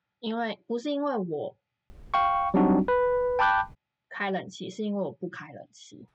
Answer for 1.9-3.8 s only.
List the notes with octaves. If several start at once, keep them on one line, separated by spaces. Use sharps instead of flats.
F5 G5 C#6
F#3 G3 C4 D4 D#4 F#4
B4
G5 A5 B5 D6 F#6 G6